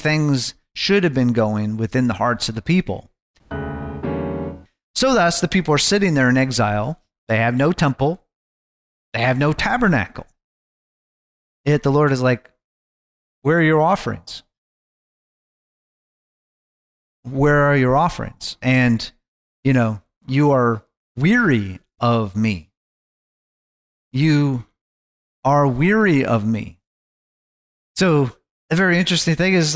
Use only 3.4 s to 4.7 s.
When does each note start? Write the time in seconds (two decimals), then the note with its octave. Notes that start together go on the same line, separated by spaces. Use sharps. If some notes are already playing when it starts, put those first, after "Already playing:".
3.51 E1 D2 C#3 F#6
4.03 E2 D3 G3 A#3 C#4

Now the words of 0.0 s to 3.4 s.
things should have been going within the hearts of the people.